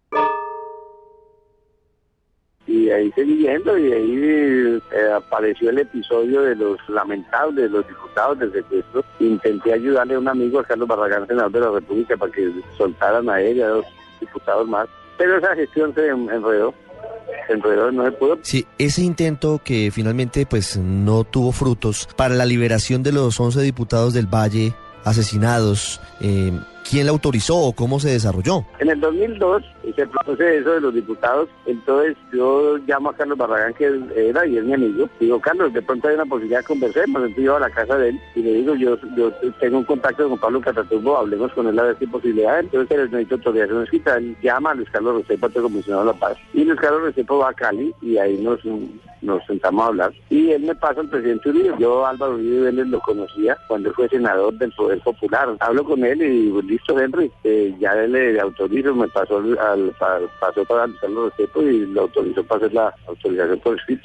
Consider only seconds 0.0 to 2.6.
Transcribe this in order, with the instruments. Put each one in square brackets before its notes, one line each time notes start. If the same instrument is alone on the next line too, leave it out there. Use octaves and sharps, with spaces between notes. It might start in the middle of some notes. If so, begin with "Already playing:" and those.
[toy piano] G#4 A4 D#5 A#5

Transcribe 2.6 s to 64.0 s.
Y ahí seguí viendo y ahí eh, apareció el episodio de los lamentables, de los diputados del secuestro. Intenté ayudarle a un amigo, a Carlos Barragán, senador de la República, para que soltaran a él y a dos diputados más pero esa gestión se enredó. No se pudo. Sí, ese intento que finalmente pues no tuvo frutos para la liberación de los 11 diputados del Valle asesinados, eh, ¿Quién la autorizó o cómo se desarrolló? En el 2002 se produce eso de los diputados, entonces yo llamo a Carlos Barragán, que era y es mi amigo, digo, Carlos, de pronto hay una posibilidad de conversemos, entonces yo a la casa de él y le digo, yo, yo tengo un contacto con Pablo Catatumbo, hablemos con él a ver si hay posibilidad, entonces les necesito autorización escrita, él llama a Luis Carlos Restrepo, comisionado de la paz, y Luis Carlos Restrepo va a Cali y ahí nos nos sentamos a hablar y él me pasa al presidente Uribe. Yo Álvaro Uribe Vélez lo conocía cuando fue senador del Poder Popular. Hablo con él y listo Henry, eh, ya él le autorizo, me pasó al, pasó para los respeto y lo autorizó para hacer la autorización por escrito.